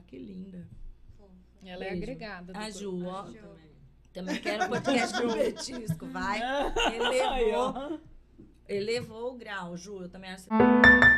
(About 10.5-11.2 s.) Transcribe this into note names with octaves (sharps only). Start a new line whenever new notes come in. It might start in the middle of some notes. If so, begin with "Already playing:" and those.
Already playing: A3
B3
A6
A6